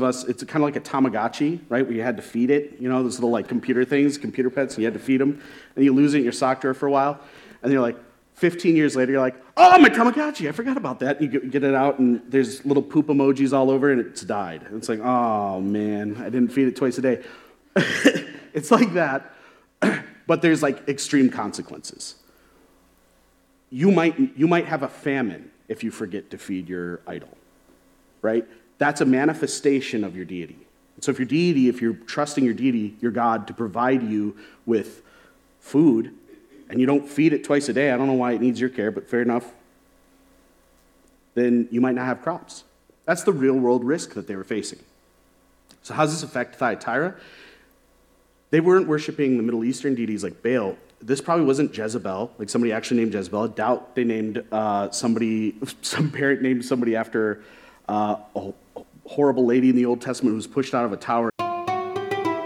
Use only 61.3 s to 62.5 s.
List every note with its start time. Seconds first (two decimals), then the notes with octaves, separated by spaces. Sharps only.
61.39 F4
61.68 F#4
61.96 G4
62.11 G4
62.25 E4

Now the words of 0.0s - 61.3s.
us, it's kind of like a Tamagotchi, right? Where you had to feed it, you know, those little like computer things, computer pets, and you had to feed them, and you lose it in your sock drawer for a while, and you're like, 15 years later, you're like, oh, my Tamagotchi, I forgot about that. You get it out, and there's little poop emojis all over, and it's died. And it's like, oh, man, I didn't feed it twice a day. it's like that, but there's like extreme consequences. You might, you might have a famine if you forget to feed your idol, right? That's a manifestation of your deity. So if your deity, if you're trusting your deity, your God, to provide you with food, and you don't feed it twice a day, I don't know why it needs your care, but fair enough, then you might not have crops. That's the real world risk that they were facing. So, how does this affect Thyatira? They weren't worshiping the Middle Eastern deities like Baal. This probably wasn't Jezebel, like somebody actually named Jezebel. I doubt they named uh, somebody, some parent named somebody after uh, a horrible lady in the Old Testament who was pushed out of a tower